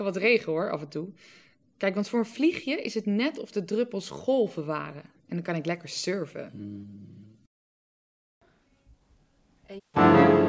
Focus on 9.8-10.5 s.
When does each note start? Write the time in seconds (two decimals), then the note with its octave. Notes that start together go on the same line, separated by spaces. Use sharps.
9.96 G2 D3 F3 A3 E4
10.12 C#3